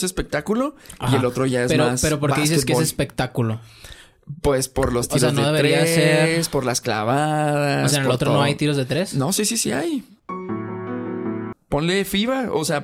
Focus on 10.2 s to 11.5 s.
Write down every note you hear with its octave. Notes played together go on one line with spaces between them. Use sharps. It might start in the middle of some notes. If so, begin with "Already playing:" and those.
F#3 C#6
A2
F#3
B3
F#3
A2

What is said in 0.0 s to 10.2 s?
espectáculo y el otro ya es pero, más. pero ¿por qué dices que es espectáculo? Pues por los O tiros sea, no de tres, ser- por las clavadas. O sea, en el otro todo. no hay tiros de tres. No, sí, sí, sí hay.